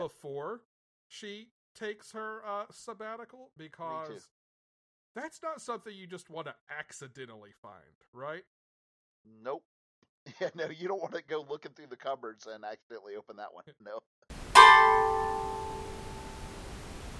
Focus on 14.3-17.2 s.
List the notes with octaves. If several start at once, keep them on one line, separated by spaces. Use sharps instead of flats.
G4 A4 B5 C6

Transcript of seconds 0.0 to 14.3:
before she takes her uh sabbatical because that's not something you just want to accidentally find, right? Nope. Yeah. No, you don't want to go looking through the cupboards and accidentally open that one. No.